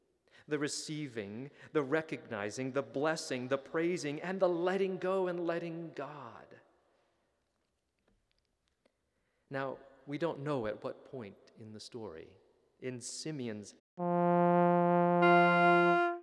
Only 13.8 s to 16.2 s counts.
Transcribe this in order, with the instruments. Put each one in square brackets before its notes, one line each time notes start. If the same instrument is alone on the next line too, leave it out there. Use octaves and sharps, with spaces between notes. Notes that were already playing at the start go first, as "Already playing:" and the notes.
[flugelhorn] F3
[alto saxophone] F4